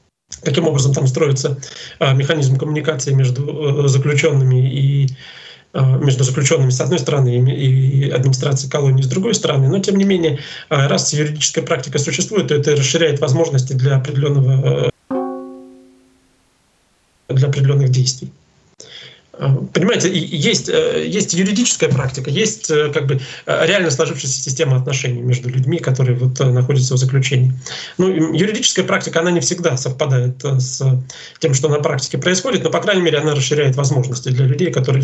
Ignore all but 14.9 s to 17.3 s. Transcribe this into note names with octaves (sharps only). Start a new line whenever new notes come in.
C4 F#4